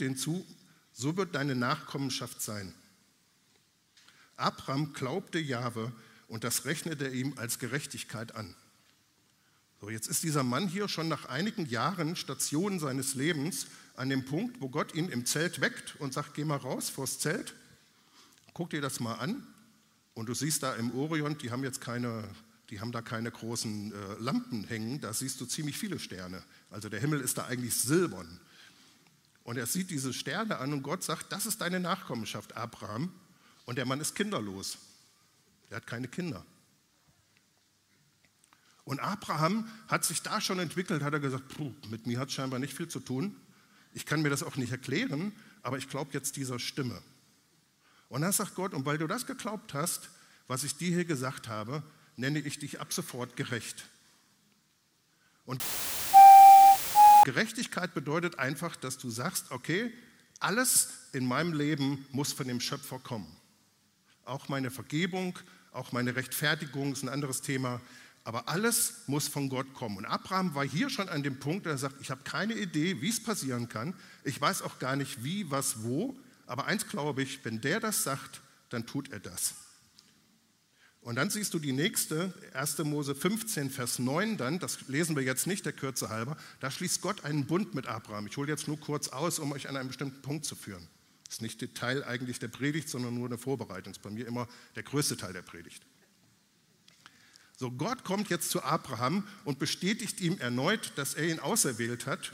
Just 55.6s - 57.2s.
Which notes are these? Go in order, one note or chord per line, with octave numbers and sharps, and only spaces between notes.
G5
G#5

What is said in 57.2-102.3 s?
Gerechtigkeit bedeutet einfach, dass du sagst, okay, alles in meinem Leben muss von dem Schöpfer kommen. Auch meine Vergebung, auch meine Rechtfertigung ist ein anderes Thema, aber alles muss von Gott kommen. Und Abraham war hier schon an dem Punkt, er sagt, ich habe keine Idee, wie es passieren kann. Ich weiß auch gar nicht, wie, was, wo. Aber eins glaube ich, wenn der das sagt, dann tut er das. Und dann siehst du die nächste, 1. Mose 15, Vers 9, dann, das lesen wir jetzt nicht der Kürze halber, da schließt Gott einen Bund mit Abraham. Ich hole jetzt nur kurz aus, um euch an einen bestimmten Punkt zu führen. Das ist nicht Teil eigentlich der Predigt, sondern nur eine Vorbereitung. Das ist bei mir immer der größte Teil der Predigt. So, Gott kommt jetzt zu Abraham und bestätigt ihm erneut, dass er ihn auserwählt hat